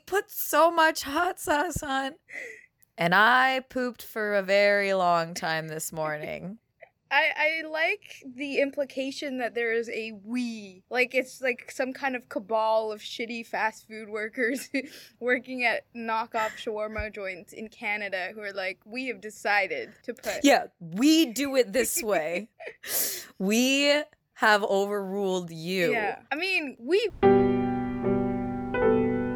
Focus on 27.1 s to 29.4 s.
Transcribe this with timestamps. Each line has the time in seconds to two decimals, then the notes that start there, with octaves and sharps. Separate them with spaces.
27.23 B2 G3 G4
28.03 B2 G3
28.74 B4
28.82 B2 G3 A4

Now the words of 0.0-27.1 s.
put so much hot sauce on. And I pooped for a very long time this morning. I, I like the implication that there is a we. Like it's like some kind of cabal of shitty fast food workers working at knockoff shawarma joints in Canada who are like, we have decided to put. Yeah, we do it this way. we have overruled you. Yeah. I mean, we